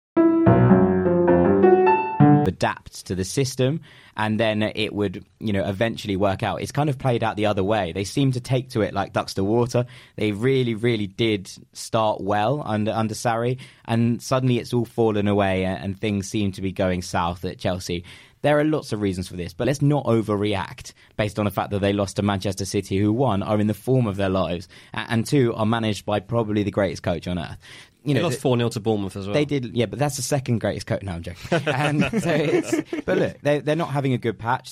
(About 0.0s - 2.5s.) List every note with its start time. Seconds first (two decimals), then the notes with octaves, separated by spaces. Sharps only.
0.17 E4
0.46 B1
0.70 F#2
1.05 F3
1.28 F2
1.44 G2
1.63 F#4
1.86 A5
2.20 D3